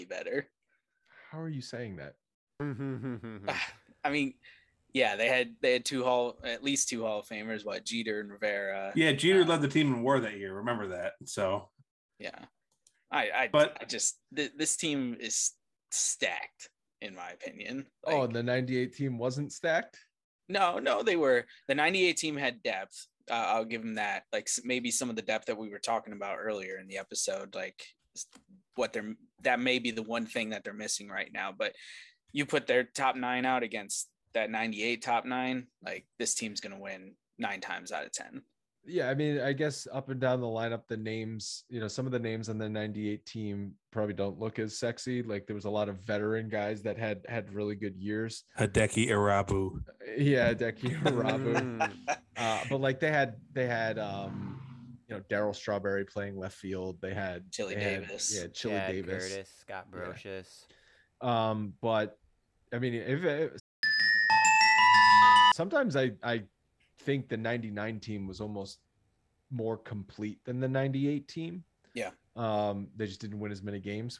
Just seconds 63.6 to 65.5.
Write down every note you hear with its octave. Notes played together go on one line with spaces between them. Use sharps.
A6
A#6
A5
E7
B6
B5
A6
B5
D#6
F#7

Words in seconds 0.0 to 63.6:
better. How are you saying that? I mean, yeah, they had they had two hall at least two Hall of Famers, what Jeter and Rivera. yeah, Jeter Uh, led the team in WAR that year. Remember that. So Yeah. I I But- I just th- this team is stacked in my opinion. oh, Like, and the 98 team wasn't stacked? no, no, they were the 98 team had depth. Uh, I'll give them that. Like maybe some of the depth that we were talking about earlier in the episode, like what they're that may be the one thing that they're missing right now. But you put their top nine out against that 98 top nine, like this team's gonna win nine times out of ten. Yeah, I mean, I guess up and down the lineup, the names, you know, some of the names on the 98 team probably don't look as sexy. Like there was a lot of veteran guys that had had really good years. Hideki Irabu. Yeah, Deki Rabu. Mm. Uh, but like they had they had um you know Darryl Strawberry playing left field. They had Chili they had- Davis. yeah, Chili Chad Davis. Curtis, Scott Yeah. Um, but I mean, if, if